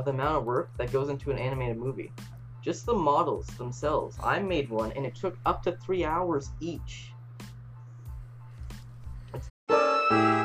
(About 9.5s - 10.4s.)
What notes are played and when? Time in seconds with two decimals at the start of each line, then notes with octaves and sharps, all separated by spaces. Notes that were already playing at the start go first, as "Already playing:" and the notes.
9.70 C#4 A4 A#4 D5 A5 E6
10.10 A2 G4 G#4 E5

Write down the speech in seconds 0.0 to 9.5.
the amount of work that goes into an animated movie. Just the models themselves. I made one, and it took up to three hours each. It's,